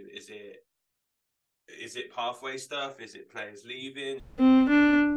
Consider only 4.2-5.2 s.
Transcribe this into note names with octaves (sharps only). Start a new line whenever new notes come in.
C4
D4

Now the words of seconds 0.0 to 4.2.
Is it is it pathway stuff? Is it players leaving?